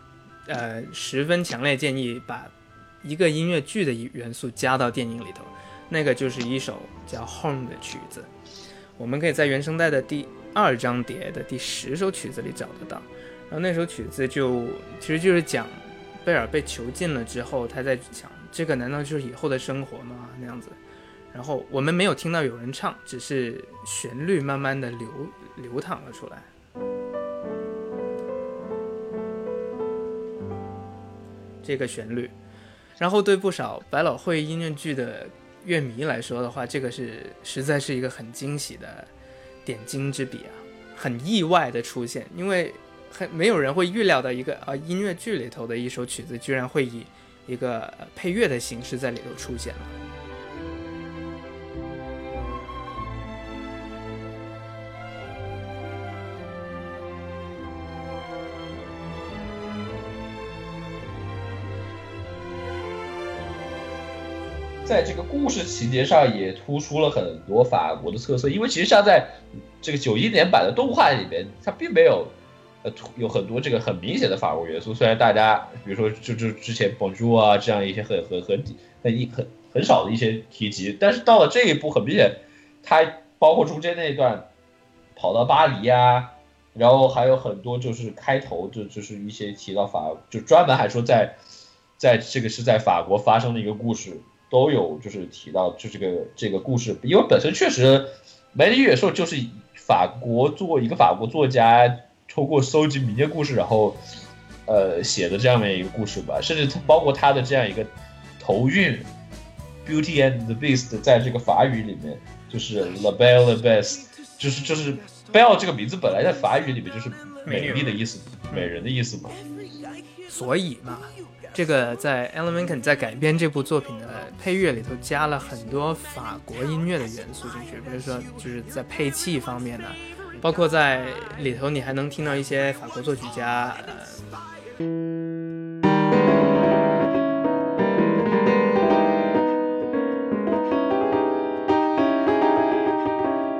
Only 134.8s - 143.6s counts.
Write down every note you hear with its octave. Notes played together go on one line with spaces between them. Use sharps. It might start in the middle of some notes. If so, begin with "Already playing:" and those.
Already playing: E3
D#3 G3
G#3 B3
C#4 E4
C#4 E4
D#4
E4
D#4 G4
C#4 E4
C#4 E4
B3 D#4
G3 A#3
E3 G#3
A#3
G#3
G3 A#3
G#3 B3
G4
E4
D#4 G4
B3 D#4
B3
A#3 C#4
G#3 B3
E4
B3 D#4
C#4 E4
G4
G#4
D#4 G4
D#4 G4
C#4 E4
E4 G#4
D#4 G4
E4 G#4
E4 G#4
D#4 G4
D#4 G4
G4
C#4 E4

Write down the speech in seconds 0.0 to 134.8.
呃十分强烈建议把一个音乐剧的元素加到电影里头，那个就是一首叫《Home》的曲子。我们可以在原声带的第二张碟的第十首曲子里找得到。然后那首曲子就其实就是讲贝尔被囚禁了之后，他在想这个难道就是以后的生活吗？那样子。然后我们没有听到有人唱，只是旋律慢慢的流流淌了出来。这个旋律，然后对不少百老汇音乐剧的乐迷来说的话，这个是实在是一个很惊喜的点睛之笔啊，很意外的出现，因为很没有人会预料到一个啊音乐剧里头的一首曲子居然会以一个配乐的形式在里头出现了。在这个故事情节上也突出了很多法国的特色，因为其实像在这个九一年版的动画里面，它并没有呃突有很多这个很明显的法国元素。虽然大家比如说就就之前宝珠啊这样一些很很很很一很很少的一些提及，但是到了这一步，很明显，它包括中间那一段跑到巴黎呀、然后还有很多就是开头就就是一些提到法，就专门还说在在这个是在法国发生的一个故事。都有就是提到就这个这个故事，因为本身确实《美女与野兽》就是法国做一个法国作家通过搜集民间故事，然后呃写的这样的一个故事吧，甚至它包括他的这样一个头韵《Beauty and the Beast》在这个法语里面 就是 La Belle et Bête，就是就是 Belle 这个名字本来在法语里面就是 美丽的意思，美人的意思嘛。所以嘛，这个在 Alan Menken 在改编这部作品的配乐里头加了很多法国音乐的元素进去，比如说就是在配器方面呢，包括在里头你还能听到一些法国作曲家呃